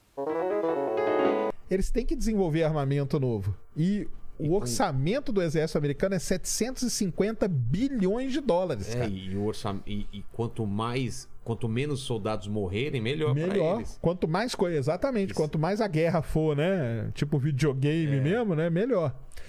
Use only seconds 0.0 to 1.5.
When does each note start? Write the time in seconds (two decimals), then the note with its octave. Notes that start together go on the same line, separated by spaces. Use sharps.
0.17 C#3
0.26 D#3
0.29 E3 E4
0.40 F#3 F#4
0.50 G#3 E4 G#4
0.63 E3
0.68 F#4 A4
0.76 C#3
0.87 A2 F#4
0.97 G#4
1.06 D#4 F#4
1.19 C#4
1.24 G#3 B3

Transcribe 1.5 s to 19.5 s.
Eles têm que desenvolver armamento novo. E o orçamento do exército americano é 750 bilhões de dólares, É, cara. e, o orçam... e, e quanto mais quanto menos soldados morrerem, melhor, pra Melhor. eles. Quanto mais coisa, exatamente. Quanto mais a guerra for, né? Tipo videogame É. mesmo, né? Melhor.